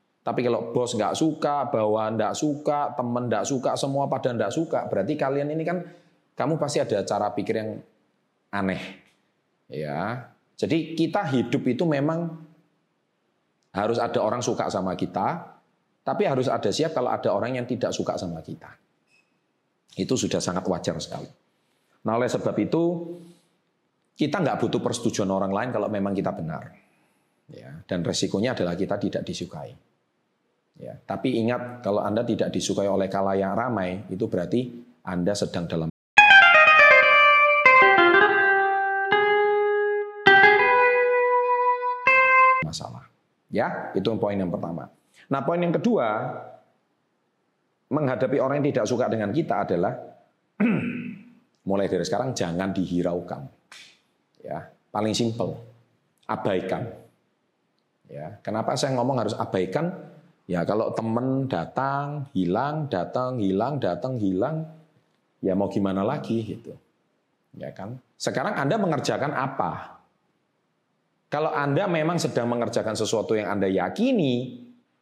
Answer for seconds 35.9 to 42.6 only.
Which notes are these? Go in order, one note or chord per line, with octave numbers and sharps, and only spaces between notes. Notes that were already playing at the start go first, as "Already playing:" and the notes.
G#5
G5
F5
D#5
D#5
D5
C5
D5
C5
G4
F4
G4
G#4
G4
G#4
G4
G#4
B4
C5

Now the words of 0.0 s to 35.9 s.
Tapi kalau bos nggak suka, bawahan nggak suka, temen nggak suka, semua pada nggak suka, berarti kalian ini kan kamu pasti ada cara pikir yang aneh. Ya. Jadi kita hidup itu memang harus ada orang suka sama kita, tapi harus ada siap kalau ada orang yang tidak suka sama kita. Itu sudah sangat wajar sekali. Nah oleh sebab itu kita nggak butuh persetujuan orang lain kalau memang kita benar. Ya, dan resikonya adalah kita tidak disukai. Ya, tapi ingat kalau Anda tidak disukai oleh kalayak ramai, itu berarti Anda sedang dalam